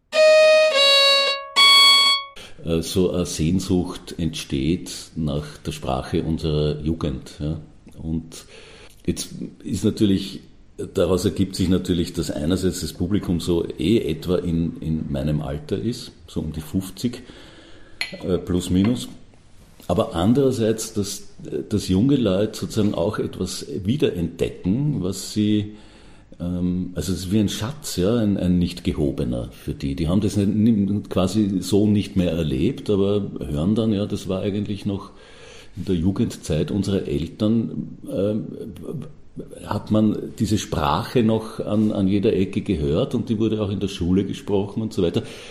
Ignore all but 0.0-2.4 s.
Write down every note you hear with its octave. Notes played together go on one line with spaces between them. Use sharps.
D#5
C#5
C#6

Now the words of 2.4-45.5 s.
äh, so eine Sehnsucht entsteht nach der Sprache unserer Jugend. Ja. Und jetzt ist natürlich, daraus ergibt sich natürlich, dass einerseits das Publikum so eh etwa in, in meinem Alter ist, so um die 50 äh, plus minus. Aber andererseits, dass, dass junge Leute sozusagen auch etwas wiederentdecken, was sie, also es ist wie ein Schatz, ja, ein, ein nicht gehobener für die. Die haben das quasi so nicht mehr erlebt, aber hören dann, ja, das war eigentlich noch in der Jugendzeit unserer Eltern, äh, hat man diese Sprache noch an, an jeder Ecke gehört und die wurde auch in der Schule gesprochen und so weiter.